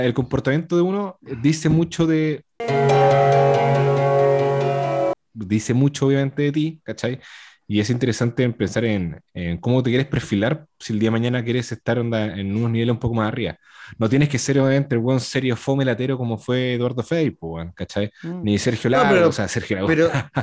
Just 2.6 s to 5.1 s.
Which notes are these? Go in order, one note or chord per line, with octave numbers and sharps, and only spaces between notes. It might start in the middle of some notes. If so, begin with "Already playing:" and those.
Already playing: A#3
C#3
F#3 G5
C#3
A#3
C#3
F#3
C#3
A#3
C#3
F#3
E4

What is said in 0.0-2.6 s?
El comportamiento de uno dice mucho de,